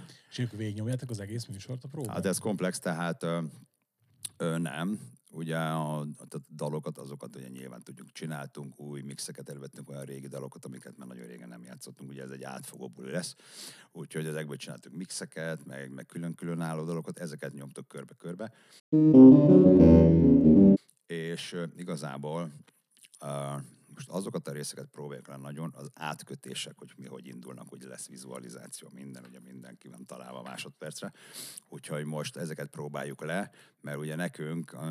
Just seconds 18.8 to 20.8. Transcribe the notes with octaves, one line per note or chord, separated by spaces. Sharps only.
D#3
C3
D3
F#3
F#2
E2
C#3
D#2
G2